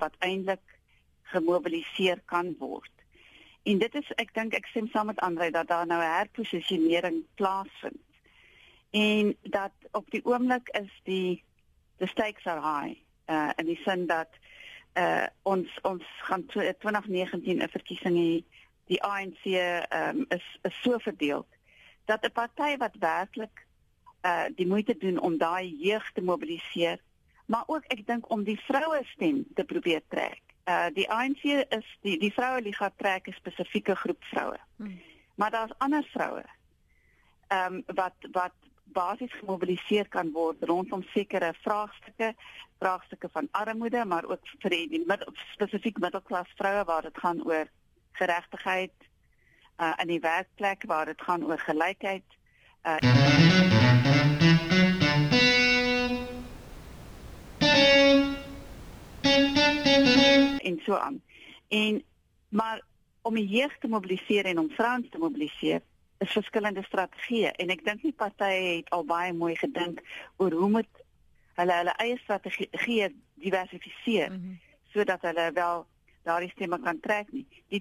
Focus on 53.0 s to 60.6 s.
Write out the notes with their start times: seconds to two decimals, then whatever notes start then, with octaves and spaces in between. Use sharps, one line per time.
53.03 B2
53.15 C#3
53.26 D3
53.38 E3
53.49 F#3
53.71 A2
53.80 B2
54.05 C#3
54.11 D3
54.41 E3
54.71 F#3
55.01 D3
55.32 B3
57.62 D4
57.75 C#4
59.25 C#4
59.56 D4
59.86 C#4
60.06 B3
60.17 C#4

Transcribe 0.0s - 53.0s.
wat eintlik gemobiliseer kan word. En dit is ek dink ek stem saam met Andre dat daar nou 'n herposisionering plaasvind. En dat op die oomblik is die the stakes are high. Uh in die sin dat uh ons ons gaan 2019 'n verkiesing hê. Die ANC um, is is so verdeel dat 'n party wat werklik uh die moeite doen om daai jeug te mobiliseer, maar ook ek dink om die vroue stem te probeer trek. Uh die ANC is die die vroue liga trek 'n spesifieke groep vroue. Hmm. Maar daar's ander vroue. Ehm um, wat wat basies gemobiliseer kan word rondom sekere vraagstukke, vraagstukke van armoede, maar ook vir die middel, spesifiek middelklas vroue waar dit gaan oor geregtigheid uh in die werkplek waar dit gaan oor gelykheid uh